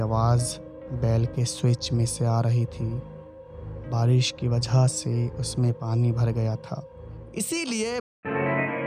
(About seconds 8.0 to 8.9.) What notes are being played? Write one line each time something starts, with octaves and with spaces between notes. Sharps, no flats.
F#2 C#3 F3 A3 A4
F#4
E4
D#4
C#3 F3 A#3 E4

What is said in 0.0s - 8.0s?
आवाज़ बैल के स्विच में से आ रही थी। बारिश की वजह से उसमें पानी भर गया था। इसीलिए